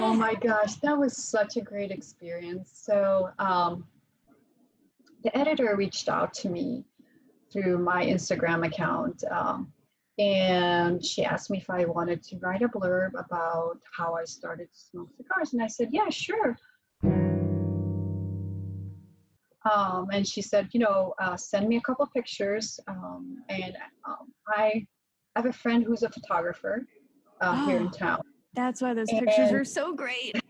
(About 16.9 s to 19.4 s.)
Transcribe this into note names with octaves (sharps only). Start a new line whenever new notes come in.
G2 D#3 E3 F#3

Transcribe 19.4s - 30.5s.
Um, and she said, "You know, uh, send me a couple pictures." Um, and um, I have a friend who's a photographer uh, here in town. That's why those pictures And- were so great.